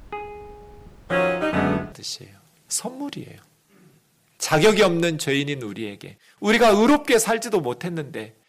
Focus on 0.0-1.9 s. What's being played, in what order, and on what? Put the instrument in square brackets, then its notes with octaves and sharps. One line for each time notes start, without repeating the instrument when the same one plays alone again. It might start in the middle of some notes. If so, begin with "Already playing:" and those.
[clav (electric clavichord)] G#4
[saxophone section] D#3 F#3 C#4 [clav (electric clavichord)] F3
[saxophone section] G3 D#4
[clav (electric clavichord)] F#2 D3 G#3 [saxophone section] A3 B3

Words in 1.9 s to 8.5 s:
뜻이에요. 선물이에요. 자격이 없는 죄인인 우리에게 우리가 의롭게 살지도 못했는데